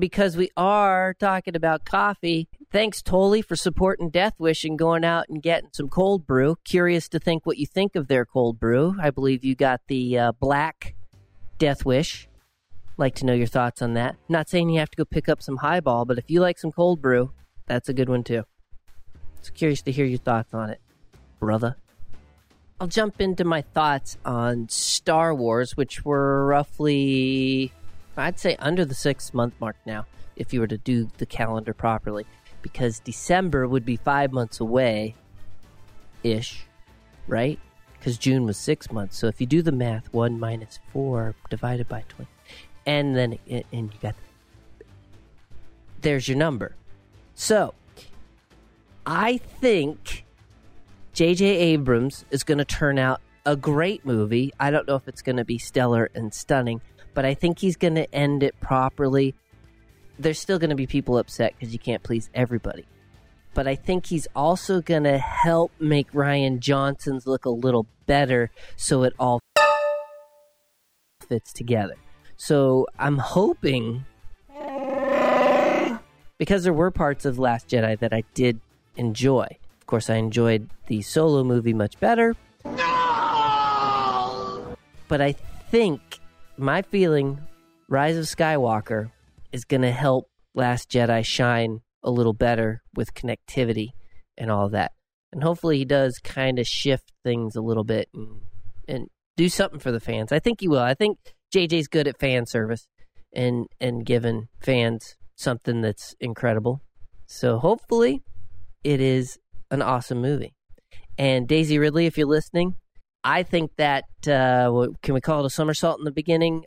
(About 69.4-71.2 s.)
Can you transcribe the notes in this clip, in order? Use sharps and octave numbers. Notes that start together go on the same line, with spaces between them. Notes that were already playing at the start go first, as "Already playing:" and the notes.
D5 A5 D#6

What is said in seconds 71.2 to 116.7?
fits together. So I'm hoping. Because there were parts of Last Jedi that I did enjoy. Of course, I enjoyed the solo movie much better. No! But I think my feeling Rise of Skywalker is going to help Last Jedi shine a little better with connectivity and all that. And hopefully he does kind of shift things a little bit and, and do something for the fans. I think he will. I think JJ's good at fan service and and giving fans something that's incredible. So hopefully it is an awesome movie. And Daisy Ridley, if you're listening, I think that uh, can we call it a somersault in the beginning